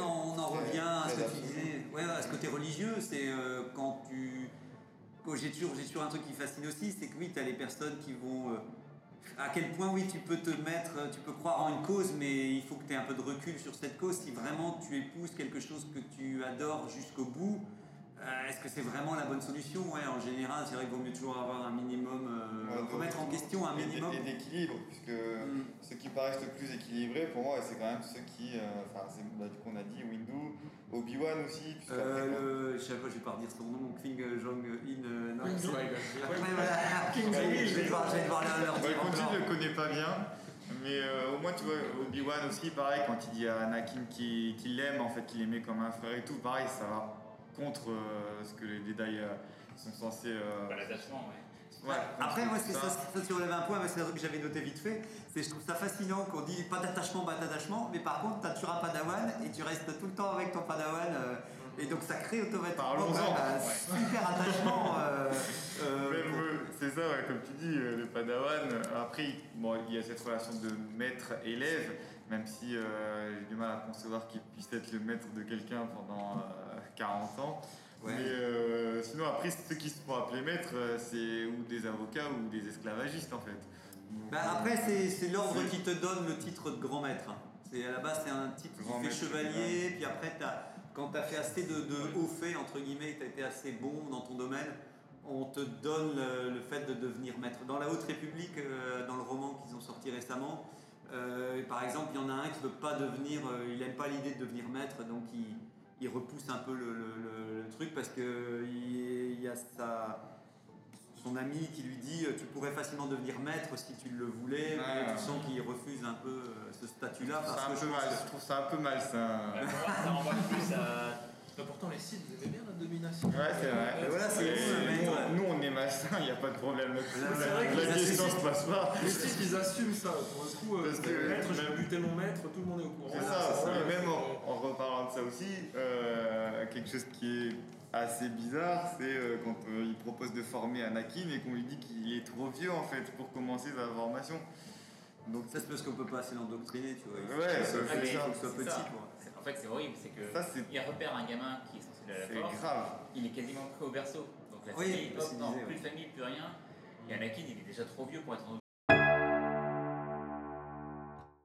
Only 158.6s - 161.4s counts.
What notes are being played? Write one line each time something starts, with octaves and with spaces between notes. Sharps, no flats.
D2 E5 G#6 D#7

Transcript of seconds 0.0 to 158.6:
on en, on en très- revient à ce que tu disais ouais, à ce côté religieux c'est euh, quand tu quand j'ai toujours, un truc qui fascine aussi c'est que oui tu as les personnes qui vont euh, à quel point oui tu peux te mettre tu peux croire en une cause mais il faut que tu aies un peu de recul sur cette cause. Si vraiment tu épouses quelque chose que tu adores jusqu'au bout Euh, Est-ce que c'est vraiment la bonne solution? Ouais, en général, c'est vrai qu'il vaut mieux toujours avoir un minimum, euh, Ouais, remettre en question un minimum. Et d'équilibre, puisque Mm. ceux qui paraissent le plus équilibrés, pour moi, c'est quand même ceux qui. euh, Enfin, c'est bah, du coup, on a dit Windu, Obi-Wan aussi. après, Euh, le, je sais pas, je vais pas redire son nom, King Jong-in. euh, non, Après, voilà. King je vais devoir, je vais devoir leur, Bah, dire je le connais pas bien, mais euh, au moins, tu vois, Obi-Wan aussi, pareil, quand il dit à Anakin qu'il qu'il l'aime, en fait, qu'il aimait comme un frère et tout, pareil, ça va contre euh, ce que les Jedi euh, sont censés. euh, Bah, L'attachement, ouais. ouais, Après, moi, c'est ça, ça. ça, tu relèves un point, mais c'est un truc que j'avais noté vite fait. C'est je trouve ça fascinant qu'on dit pas d'attachement, pas d'attachement, mais par contre, tu as un padawan et tu restes tout le temps avec ton padawan. euh, et donc, ça crée automatiquement un super attachement. euh, euh, euh, c'est ça, ouais, comme tu dis, euh, le padawan. Après, bon, il y a cette relation de maître-élève, même si euh, j'ai du mal à concevoir qu'il puisse être le maître de quelqu'un pendant euh, 40 ans. Ouais. Mais euh, sinon, après, ceux qui se font appeler maîtres, euh, c'est ou des avocats ou des esclavagistes en fait. Donc, Bah, après, c'est l'ordre qui te donne le titre de grand maître. C'est à la base, c'est un titre Grand qui fait maître, chevalier, puis après, quand tu as fait assez de, de hauts faits, entre guillemets, tu as été assez bon dans ton domaine, on te donne le, le fait de devenir maître. Dans la Haute République, euh, dans le roman qu'ils ont sorti récemment, euh, par exemple, il y en a un qui veut pas devenir, euh, il aime pas l'idée de devenir maître, donc il, il repousse un peu le, le- le- le truc parce que il, il y a sa, son ami qui lui dit euh, tu pourrais facilement devenir maître si tu le voulais, mais tu sens qu'il refuse un peu euh, ce statut-là c'est parce un que je mal, que- je trouve ça un peu mal ça. Bah, pour moi, ça renvoie plus à. Pourtant, les sites, vous aimez bien la domination. Ouais, c'est vrai. Mais voilà, c'est mec, nous, on est malsains, il n'y a pas de problème c'est La- vrai que La les question sites- se passe pas. Les sites, ils assument ça. Pour le coup, euh, Parce que maître, vais buter mon maître, tout le monde est au courant. C'est Voilà, ça, c'est ça. et même en, en reparlant de ça aussi, euh, quelque chose qui est assez bizarre, c'est euh, quand euh, il propose de former Anakin et qu'on lui dit qu'il est trop vieux en fait pour commencer sa formation. Donc ça c'est parce qu'on peut pas assez l'endoctriner, tu vois. Il faut Ouais, faut que ce soit petit. ça. quoi. C'est- fait, c'est horrible, c'est que ça c'est il repère un gamin qui est censé aller à c'est la force, grave. il est quasiment pris au berceau. Donc la Oui, famille, c'est hop, ce qu'il non, disait, plus ouais. de famille, plus rien. Et Anakin, il est déjà trop vieux pour être